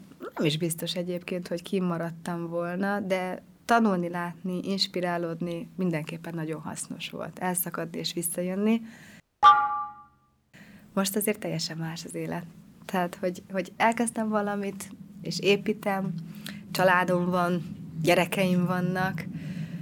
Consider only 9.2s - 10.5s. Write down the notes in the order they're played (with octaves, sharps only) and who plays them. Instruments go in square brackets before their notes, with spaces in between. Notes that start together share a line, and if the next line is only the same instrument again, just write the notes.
[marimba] G#5 D6 F6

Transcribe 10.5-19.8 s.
Most azért teljesen más az élet. Tehát, hogy, hogy elkezdtem valamit, és építem, családom van, gyerekeim vannak,